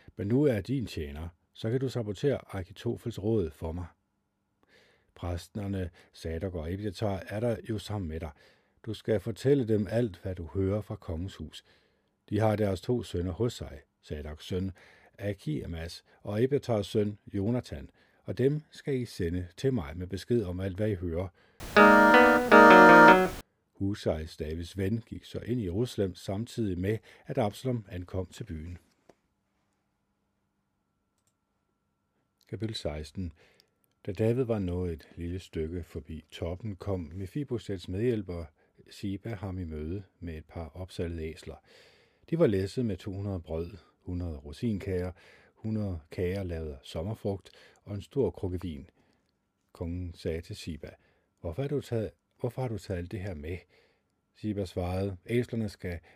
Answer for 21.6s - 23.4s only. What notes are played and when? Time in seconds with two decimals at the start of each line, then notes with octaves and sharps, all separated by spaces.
21.76 G#3 A#3 D#4 A#4 D5
22.14 B3
22.51 G#3 A#3 D#4 A#4 D5
22.70 F#3
22.89 F3
23.08 F#3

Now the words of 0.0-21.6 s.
men nu er jeg din tjener, så kan du sabotere Arkitofels råd for mig. Præsterne, Sadok og Abiatar er der jo sammen med dig, du skal fortælle dem alt, hvad du hører fra kongens hus. De har deres to sønner hos sig, Sadoks søn Akiamas og Ebetars søn Jonathan, og dem skal I sende til mig med besked om alt, hvad I hører.